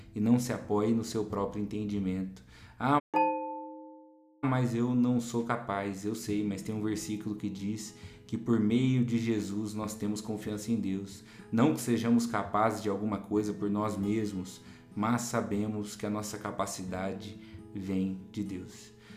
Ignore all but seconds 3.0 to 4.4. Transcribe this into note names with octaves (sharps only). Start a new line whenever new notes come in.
D#4 C5 A5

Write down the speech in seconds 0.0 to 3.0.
e não se apoie no seu próprio entendimento. Ah,